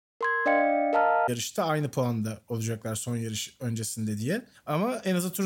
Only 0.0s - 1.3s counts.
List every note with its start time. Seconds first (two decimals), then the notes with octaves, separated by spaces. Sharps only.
0.21 A#4 C6 G#6
0.46 D4 D5 D#5 F5 G5 C#7
0.93 A#4 D#5 F5 A5 A#5 F6